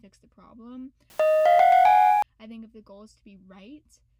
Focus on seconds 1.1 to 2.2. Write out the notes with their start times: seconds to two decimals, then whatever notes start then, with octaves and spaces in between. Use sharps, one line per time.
1.19 D#5
1.45 F5
1.59 F#5
1.72 F#5
1.85 G#5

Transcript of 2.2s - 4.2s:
I think if the goal is to be right,